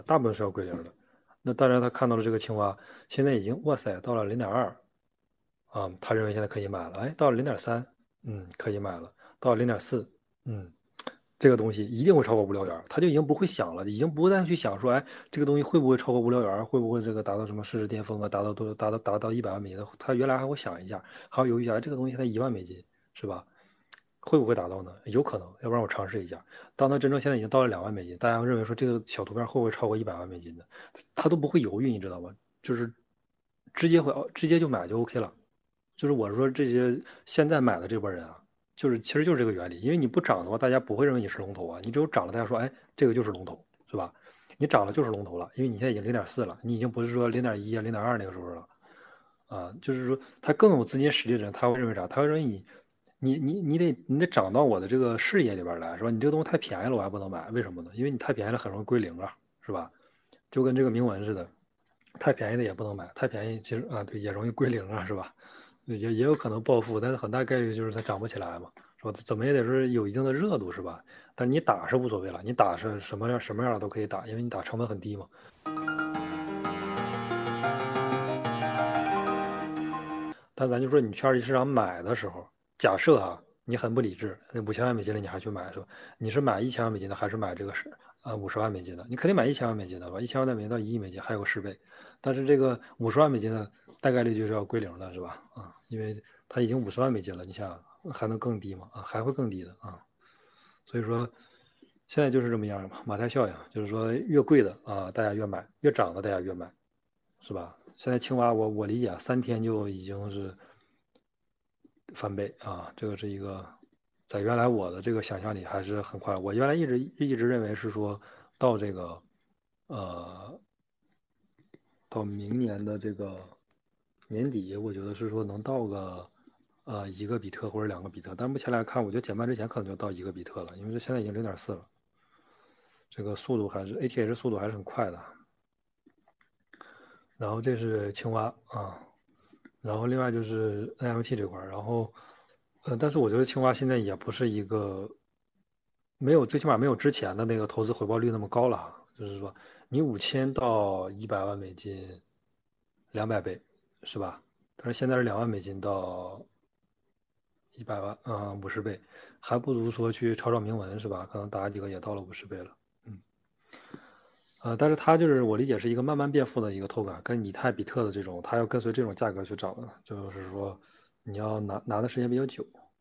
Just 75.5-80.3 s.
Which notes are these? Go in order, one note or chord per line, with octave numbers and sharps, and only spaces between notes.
D#3 D#6
D#6
D#3
F6
D#3 F6
F2
D#3
G3
F2 D#6
G3
A#2
A#2
F4
A#2
C3 F5
C3
C3
C3
D#4
A#2
D#4 G5
G5
D#4 F5
D#2 F5
G5
G3 C6
D#2 D#6
D#2
D#3
D#2
D#3 C6
D#3